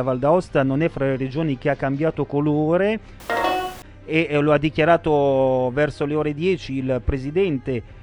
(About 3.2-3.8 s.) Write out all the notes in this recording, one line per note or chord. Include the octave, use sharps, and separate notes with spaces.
A#3
F#3
F#4